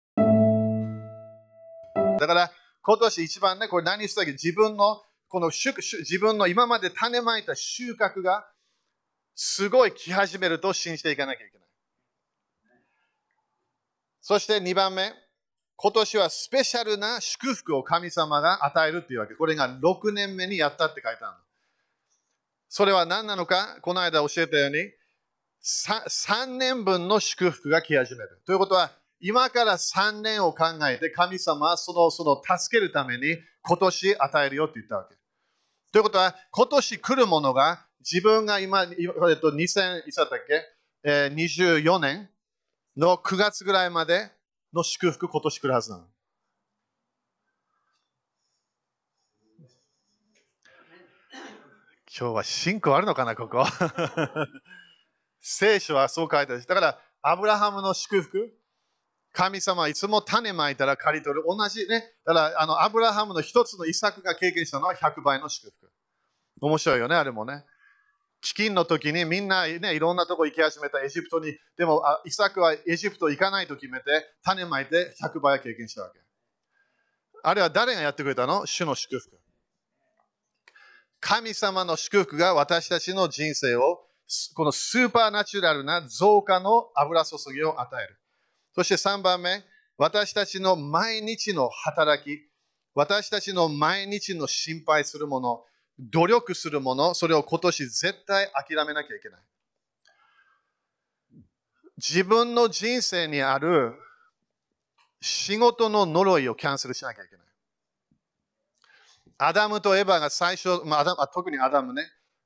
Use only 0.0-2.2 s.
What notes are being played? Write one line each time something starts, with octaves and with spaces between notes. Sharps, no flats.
A2 A3 E5
G3 E5